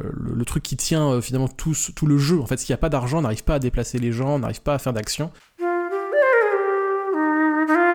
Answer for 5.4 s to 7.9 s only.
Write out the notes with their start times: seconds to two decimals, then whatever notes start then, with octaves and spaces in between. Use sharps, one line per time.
5.60 F4
5.90 G4
6.13 D5
6.23 C5
6.33 A#4
6.42 G#4
6.52 G4
7.14 D#4
7.67 D#4
7.75 F4